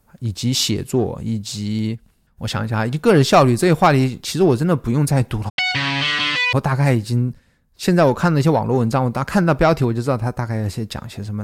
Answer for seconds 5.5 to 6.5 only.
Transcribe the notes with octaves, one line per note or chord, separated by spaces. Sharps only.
F#5
C#3
D3
D3
B4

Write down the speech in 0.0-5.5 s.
以及写作，以及我想一下，以及个人效率这些话题，其实我真的不用再读了。